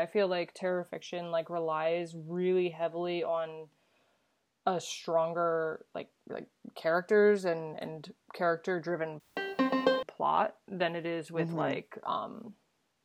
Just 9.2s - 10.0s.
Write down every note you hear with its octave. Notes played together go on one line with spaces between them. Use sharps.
G4
C4
C4
C5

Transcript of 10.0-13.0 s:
plot than it is with like um